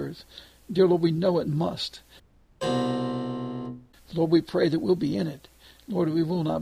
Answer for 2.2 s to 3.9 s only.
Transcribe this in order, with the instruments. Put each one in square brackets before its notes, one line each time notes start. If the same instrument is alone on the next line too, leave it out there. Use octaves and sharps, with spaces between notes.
[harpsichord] C2 B2 C5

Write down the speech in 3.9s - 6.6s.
Lord, we pray that we'll be in it. Lord, we will not